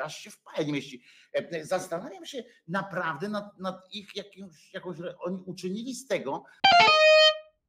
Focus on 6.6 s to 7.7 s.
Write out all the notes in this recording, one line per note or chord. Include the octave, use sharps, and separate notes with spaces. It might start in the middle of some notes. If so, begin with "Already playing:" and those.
G5
F5
A4
D#5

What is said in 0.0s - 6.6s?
aż się w paję nie mieści. Zastanawiam się naprawdę nad, nad ich jakimś, jakąś, oni uczynili z tego,